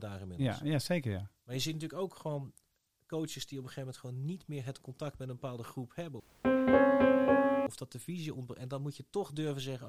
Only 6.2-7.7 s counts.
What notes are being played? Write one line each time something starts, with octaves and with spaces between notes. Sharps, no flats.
C4
C4
C#4
C4
C#4